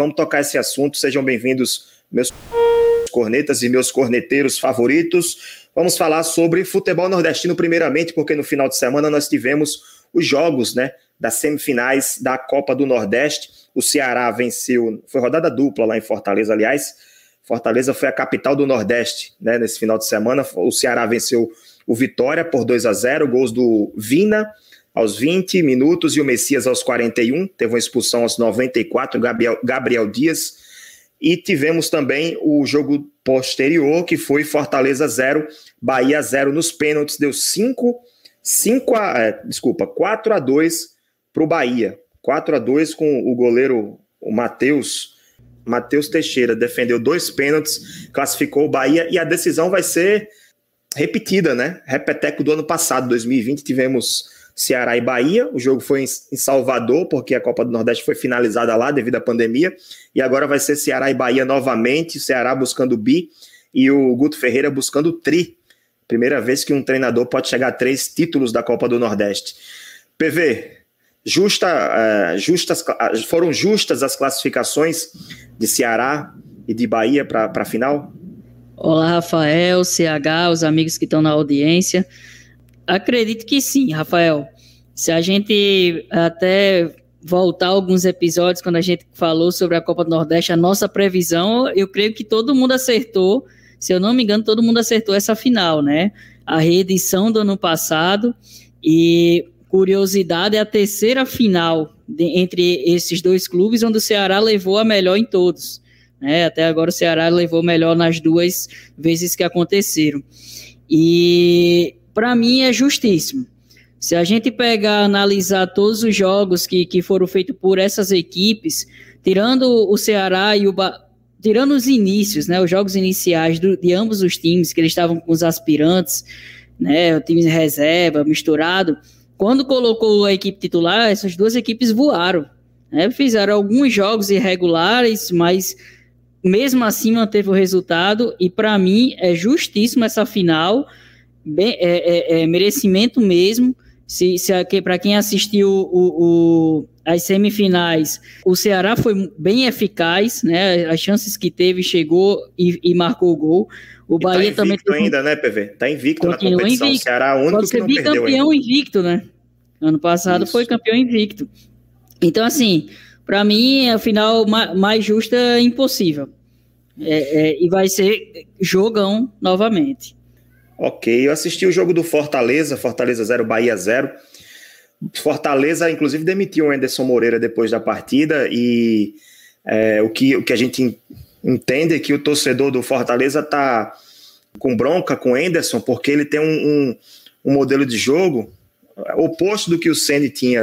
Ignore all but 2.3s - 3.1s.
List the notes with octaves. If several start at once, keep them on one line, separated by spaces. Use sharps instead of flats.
A#4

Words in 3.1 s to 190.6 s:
cornetas e meus corneteiros favoritos. Vamos falar sobre futebol nordestino, primeiramente, porque no final de semana nós tivemos os jogos né, das semifinais da Copa do Nordeste. O Ceará venceu, foi rodada dupla lá em Fortaleza, aliás. Fortaleza foi a capital do Nordeste né, nesse final de semana. O Ceará venceu o Vitória por 2 a 0 gols do Vina aos 20 minutos e o Messias aos 41. Teve uma expulsão aos 94, Gabriel, Gabriel Dias e tivemos também o jogo posterior, que foi Fortaleza 0, Bahia 0 nos pênaltis, deu 5, 5 a, é, desculpa, 4 a 2 para o Bahia. 4 a 2 com o goleiro o Matheus Matheus Teixeira defendeu dois pênaltis, classificou o Bahia e a decisão vai ser repetida, né? Repeteco do ano passado, 2020, tivemos Ceará e Bahia. O jogo foi em Salvador, porque a Copa do Nordeste foi finalizada lá devido à pandemia. E agora vai ser Ceará e Bahia novamente. Ceará buscando o bi e o Guto Ferreira buscando o tri. Primeira vez que um treinador pode chegar a três títulos da Copa do Nordeste. PV, justa, uh, justas, foram justas as classificações de Ceará e de Bahia para a final? Olá, Rafael, CH, os amigos que estão na audiência. Acredito que sim, Rafael. Se a gente até voltar alguns episódios, quando a gente falou sobre a Copa do Nordeste, a nossa previsão, eu creio que todo mundo acertou. Se eu não me engano, todo mundo acertou essa final, né? A reedição do ano passado. E curiosidade, é a terceira final de, entre esses dois clubes, onde o Ceará levou a melhor em todos. Né? Até agora o Ceará levou melhor nas duas vezes que aconteceram. E para mim é justíssimo. Se a gente pegar, analisar todos os jogos que, que foram feitos por essas equipes, tirando o Ceará e o ba... tirando os inícios, né, os jogos iniciais do, de ambos os times, que eles estavam com os aspirantes, né, o time reserva, misturado, quando colocou a equipe titular, essas duas equipes voaram. Né, fizeram alguns jogos irregulares, mas mesmo assim manteve o resultado, e para mim é justíssimo essa final, bem, é, é, é merecimento mesmo. Se, se para quem assistiu o, o, as semifinais, o Ceará foi bem eficaz, né? As chances que teve, chegou e, e marcou o gol. O e tá Bahia tá também ainda, né, PV? Tá invicto Continua na competição. Invicto. O Ceará é o único que não perdeu campeão invicto, né? Ano passado Isso. foi campeão invicto. Então, assim, para mim, a final mais justa é impossível. É, é, e vai ser jogão novamente. Ok, eu assisti o jogo do Fortaleza, Fortaleza 0, Bahia 0. Fortaleza, inclusive, demitiu o Anderson Moreira depois da partida e É, o, que, o que a gente entende é que o torcedor do Fortaleza está com bronca com o Enderson, porque ele tem um, um, um, modelo de jogo oposto do que o Ceni tinha,